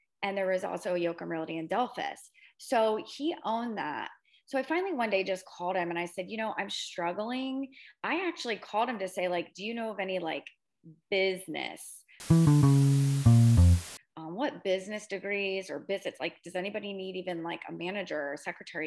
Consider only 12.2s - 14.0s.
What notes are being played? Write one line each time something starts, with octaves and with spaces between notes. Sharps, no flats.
E3
D3
C#3
A#2
F2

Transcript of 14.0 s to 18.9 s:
Um, what business degrees or business? Like, does anybody need even like a manager or secretary?